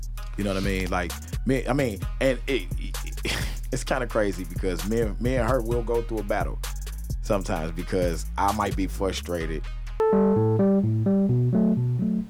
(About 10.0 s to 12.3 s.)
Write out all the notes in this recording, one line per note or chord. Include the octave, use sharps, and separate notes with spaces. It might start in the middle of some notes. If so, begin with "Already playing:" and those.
Already playing: A4
G3
A2
G3
A2
G3
B2
F#3 A3
B2
F#3 A3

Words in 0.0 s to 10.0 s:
you know what I mean? Like me I mean, and it, it's kind of crazy because me and me and her will go through a battle sometimes because I might be frustrated.